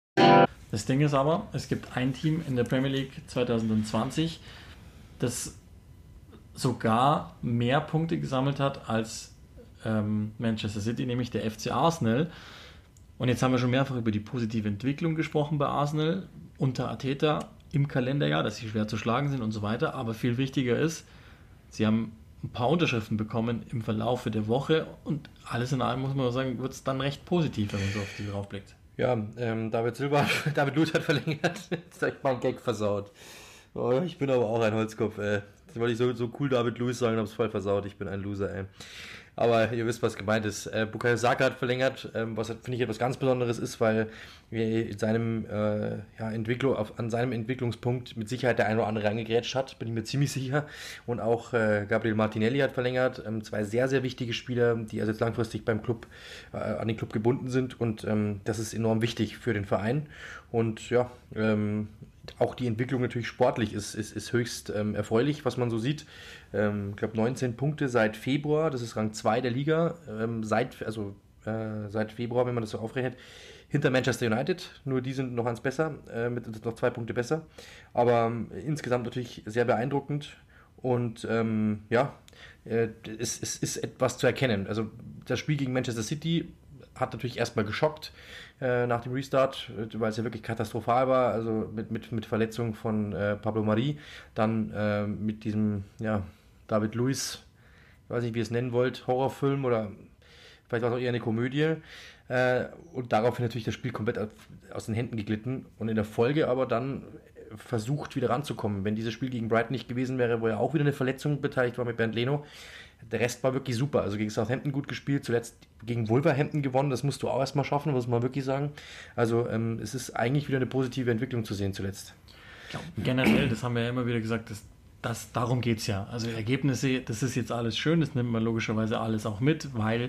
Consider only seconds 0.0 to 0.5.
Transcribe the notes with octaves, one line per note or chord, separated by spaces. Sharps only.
C3 D#3 G3 B3 F4 G4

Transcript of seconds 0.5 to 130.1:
Das Ding ist aber, es gibt ein Team in der Premier League 2020, das sogar mehr Punkte gesammelt hat als ähm, Manchester City, nämlich der FC Arsenal. Und jetzt haben wir schon mehrfach über die positive Entwicklung gesprochen bei Arsenal unter Ateta im Kalenderjahr, dass sie schwer zu schlagen sind und so weiter. Aber viel wichtiger ist, sie haben ein paar Unterschriften bekommen im Verlaufe der Woche und alles in allem muss man sagen, wird es dann recht positiv, wenn man so auf die draufblickt. Ja, ähm, David Silva, David Luth hat verlängert. Jetzt habe ich mal einen Gag versaut. Oh, ich bin aber auch ein Holzkopf, ey. Das wollte ich so, so cool David Lewis sagen, habe es voll versaut. Ich bin ein Loser, ey. Aber ihr wisst, was gemeint ist. Äh, Bukayo Saka hat verlängert, ähm, was finde ich etwas ganz Besonderes ist, weil wir in seinem, äh, ja, Entwicklung, auf, an seinem Entwicklungspunkt mit Sicherheit der eine oder andere reingegrätscht hat, bin ich mir ziemlich sicher. Und auch äh, Gabriel Martinelli hat verlängert. Ähm, zwei sehr, sehr wichtige Spieler, die also jetzt langfristig beim Club, äh, an den Club gebunden sind. Und ähm, das ist enorm wichtig für den Verein. Und ja, ähm, auch die Entwicklung natürlich sportlich ist, ist, ist höchst ähm, erfreulich, was man so sieht. Ähm, ich glaube 19 Punkte seit Februar, das ist Rang 2 der Liga, ähm, seit, also, äh, seit Februar, wenn man das so aufrechnet, hinter Manchester United, nur die sind noch eins besser, äh, mit noch zwei Punkte besser. Aber ähm, insgesamt natürlich sehr beeindruckend. Und ähm, ja, äh, es, es ist etwas zu erkennen. Also das Spiel gegen Manchester City hat natürlich erstmal geschockt äh, nach dem Restart, weil es ja wirklich katastrophal war. Also mit, mit, mit Verletzung von äh, Pablo Marie, dann äh, mit diesem ja, David Luiz, ich weiß nicht, wie ihr es nennen wollt, Horrorfilm oder vielleicht war es auch eher eine Komödie. Äh, und daraufhin natürlich das Spiel komplett aus den Händen geglitten und in der Folge aber dann versucht wieder ranzukommen. Wenn dieses Spiel gegen Brighton nicht gewesen wäre, wo er auch wieder eine Verletzung beteiligt war mit Bernd Leno, der Rest war wirklich super. Also gegen Southampton gut gespielt, zuletzt gegen Wolverhampton gewonnen, das musst du auch erstmal schaffen, muss man wirklich sagen. Also ähm, es ist eigentlich wieder eine positive Entwicklung zu sehen zuletzt. Ja, generell, das haben wir ja immer wieder gesagt, dass das, darum geht es ja. Also Ergebnisse, das ist jetzt alles schön, das nimmt man logischerweise alles auch mit, weil